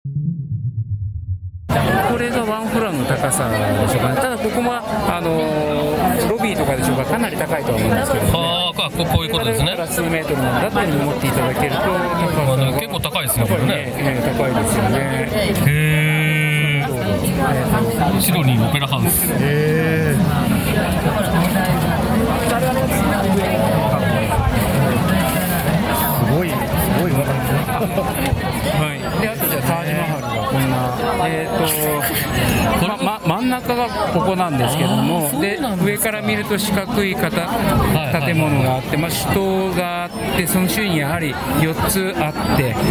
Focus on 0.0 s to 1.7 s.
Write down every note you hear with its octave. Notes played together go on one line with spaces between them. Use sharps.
C#3
D3
E3
C#3
A2
B2
A2
G2
F#2
E2
F#2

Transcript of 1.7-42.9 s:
これがワンフロアの高さでしょうかね、ただここはあのロビーとかでしょうか、かなり高いとは思うんですけど、ね、ああここういうことですね数メートルなんだっていうのを思っていただけると、結構高いですねこれね高いですよね。へえシドニーオペラハウスすはい、であとじゃあタージマハルがこんな、えーとまま、真ん中がここなんですけどもで上から見ると四角い形はい。建物があって、まあ、首都があってその周囲にやはり4つあって